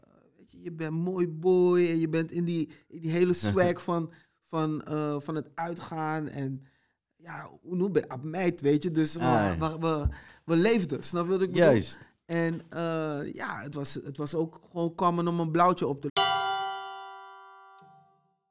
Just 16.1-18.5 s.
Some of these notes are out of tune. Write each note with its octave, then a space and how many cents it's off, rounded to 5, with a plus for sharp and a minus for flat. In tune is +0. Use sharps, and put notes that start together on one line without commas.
G4 -20 F5 +0 B5 +0